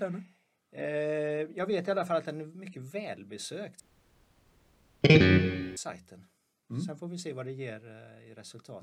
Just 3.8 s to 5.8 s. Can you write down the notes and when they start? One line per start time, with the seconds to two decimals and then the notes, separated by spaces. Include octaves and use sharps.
5.04 C#3
5.09 D#3
5.15 A2
5.20 F#2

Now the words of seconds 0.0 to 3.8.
ännu? Eh, jag vet i alla fall att den är mycket välbesökt